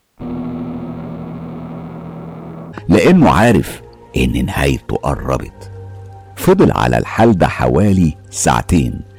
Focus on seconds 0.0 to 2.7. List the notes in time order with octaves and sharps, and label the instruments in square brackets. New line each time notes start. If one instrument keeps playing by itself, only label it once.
[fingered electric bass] E1 D#2 A#2 B3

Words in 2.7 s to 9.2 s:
لأنه عارف إن نهايته قربت. فضل على الحال ده حوالي ساعتين